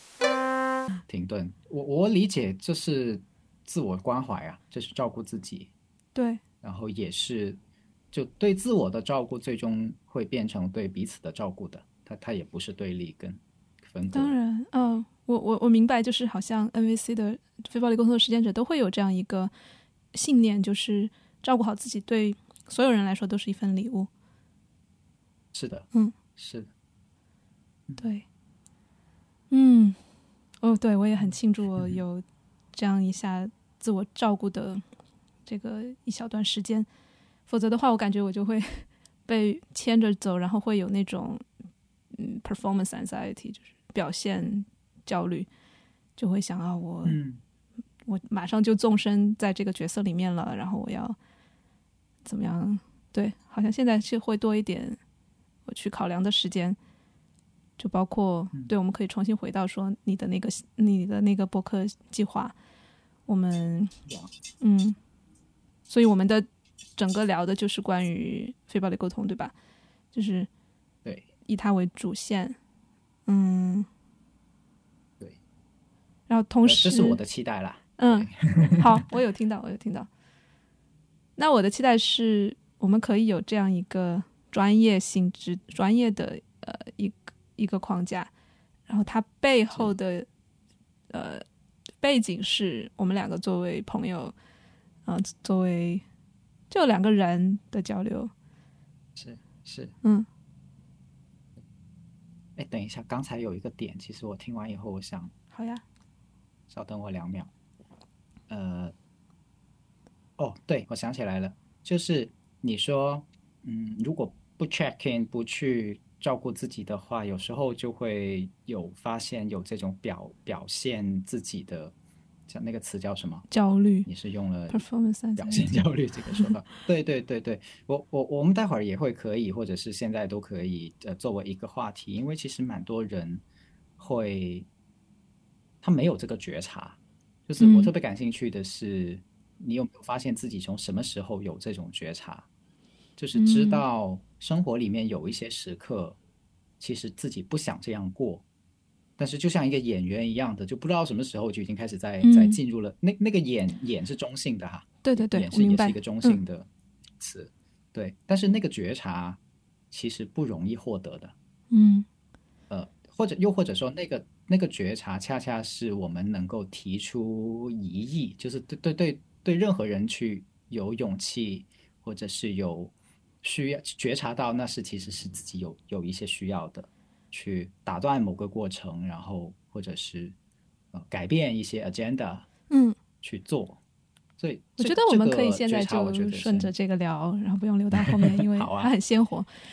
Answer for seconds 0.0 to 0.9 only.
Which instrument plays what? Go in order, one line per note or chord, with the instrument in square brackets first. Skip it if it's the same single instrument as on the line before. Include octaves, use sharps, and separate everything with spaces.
[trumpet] C4 [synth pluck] B4 D5